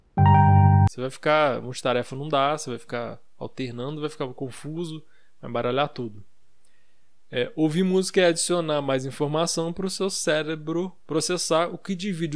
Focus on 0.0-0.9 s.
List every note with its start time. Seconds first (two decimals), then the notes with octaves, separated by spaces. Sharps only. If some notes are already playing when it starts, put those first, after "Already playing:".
0.17 G2 D3 G3 G5
0.26 A#5
0.34 G5
0.48 G2 D3 G3